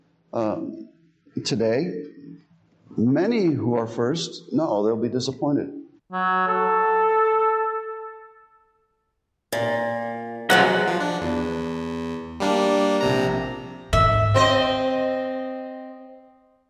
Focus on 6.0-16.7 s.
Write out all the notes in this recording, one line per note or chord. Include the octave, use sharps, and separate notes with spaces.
F#3
A4
A#2
C#3 F3 F#3 G#3 F#5
F3
D4
E2
G3 A#3 D4
A#1 C3 A#5
G#2 E5
C4 C5 D#5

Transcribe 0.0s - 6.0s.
um, today. Many who are first, no, they'll be disappointed,